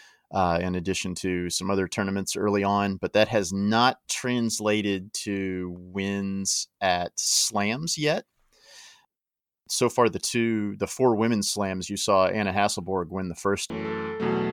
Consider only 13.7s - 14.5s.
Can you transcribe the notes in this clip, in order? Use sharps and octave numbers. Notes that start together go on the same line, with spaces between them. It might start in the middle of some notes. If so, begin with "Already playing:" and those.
Already playing: F#2 E3 A3
A4
E2 B2 F#3 A3